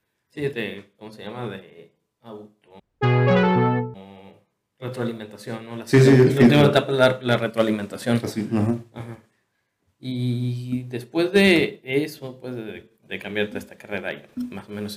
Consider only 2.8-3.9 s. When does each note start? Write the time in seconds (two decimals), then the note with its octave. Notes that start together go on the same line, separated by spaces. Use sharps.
3.01 B2 G#4
3.26 F#3 C#5
3.35 B4
3.42 A4
3.55 B2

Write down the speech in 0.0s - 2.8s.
Sí, de, ¿cómo se llama? De